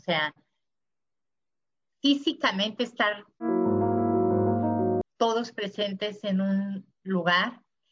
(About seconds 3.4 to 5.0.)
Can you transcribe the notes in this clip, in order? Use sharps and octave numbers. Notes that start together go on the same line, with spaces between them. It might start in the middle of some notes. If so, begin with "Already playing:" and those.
Already playing: A#3 E4
F#3
G#2
A#3
E4
F#3
G#2
A#3
D#4
F#3